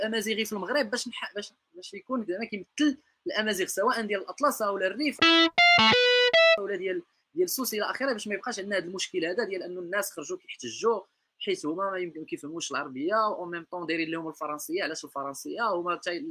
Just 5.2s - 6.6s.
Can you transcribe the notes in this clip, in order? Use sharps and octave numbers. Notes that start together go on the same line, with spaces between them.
E4
F5
A3
B4
E5